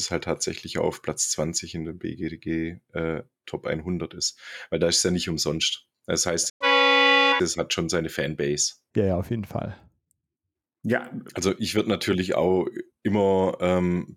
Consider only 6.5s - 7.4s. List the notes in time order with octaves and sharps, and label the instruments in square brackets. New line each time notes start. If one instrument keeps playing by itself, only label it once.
[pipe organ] C#4 B4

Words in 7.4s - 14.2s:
es hat schon seine Fanbase. Ja, ja, auf jeden Fall. Ja, Also ich würde natürlich auch immer ähm,